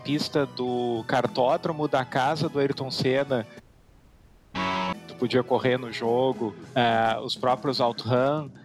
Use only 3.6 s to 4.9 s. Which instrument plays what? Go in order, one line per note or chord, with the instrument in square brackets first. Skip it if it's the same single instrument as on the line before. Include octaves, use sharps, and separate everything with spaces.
[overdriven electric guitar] F#2 [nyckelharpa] E4 C#5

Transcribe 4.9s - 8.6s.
Tu podia correr no jogo, uh, os próprios OutRun